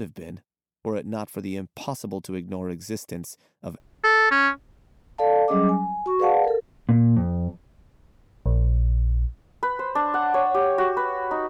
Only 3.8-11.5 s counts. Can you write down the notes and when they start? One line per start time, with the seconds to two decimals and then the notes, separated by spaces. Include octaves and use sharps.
4.04 A4
4.31 C#4
5.18 A4 D5 F5 A5
5.48 F#3 G3 C#4 G#4 D#5 D6
5.69 G#5
6.06 F#4 C#6
6.19 G#4 B4 D5 F5 F#5 A5
6.44 A4 A#4
6.89 A#2
7.17 F2
8.46 A#1
9.63 B4
9.79 C5
9.95 D4
10.14 F#5
10.34 C#5
10.54 G4
10.78 F#4
10.97 B4
11.31 D#4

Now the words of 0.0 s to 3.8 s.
have been, were it not for the impossible to ignore existence of